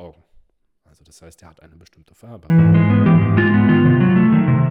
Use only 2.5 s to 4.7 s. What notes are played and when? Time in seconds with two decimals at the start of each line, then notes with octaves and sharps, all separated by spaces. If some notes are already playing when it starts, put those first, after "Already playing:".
Already playing: E3
2.58 G#2
2.74 G#3
2.90 B3
3.06 E3 G4
3.21 G#2
3.37 G#3 F4
3.54 B3
3.69 D#3 F4
3.85 C3
4.00 F#3
4.16 A3
4.32 D#3
4.48 C3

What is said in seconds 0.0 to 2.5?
Augen. Also das heißt, er hat eine bestimmte Farbe.